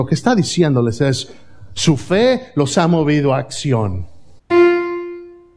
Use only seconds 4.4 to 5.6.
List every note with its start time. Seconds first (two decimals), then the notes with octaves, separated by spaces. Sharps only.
4.51 F4